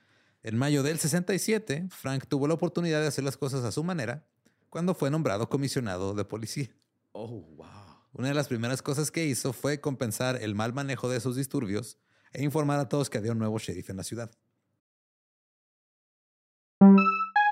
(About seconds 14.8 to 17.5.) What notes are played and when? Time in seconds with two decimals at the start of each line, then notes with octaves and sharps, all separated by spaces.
16.81 G3
16.98 E6
17.36 G#5